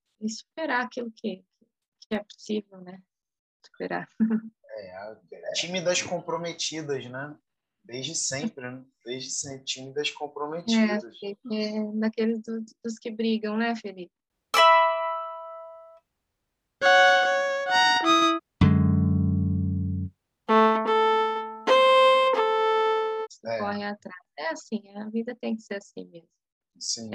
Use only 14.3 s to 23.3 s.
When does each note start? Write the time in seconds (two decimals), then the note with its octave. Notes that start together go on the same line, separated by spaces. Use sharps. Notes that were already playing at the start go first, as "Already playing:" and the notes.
14.54 E5 B5 D6 E6
16.82 C#5 F#5
17.25 C#5
17.68 F#5 A#5
18.03 E4 D#6
18.61 F#2 D3 G#3
20.48 A3
20.87 A4
21.67 C5
22.35 A4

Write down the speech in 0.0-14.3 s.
e superar aquilo que, que é possível, né? Superar. É, tímidas comprometidas, né? Desde sempre, né? Desde sempre, tímidas comprometidas. É, é daqueles do, dos que brigam, né, Felipe?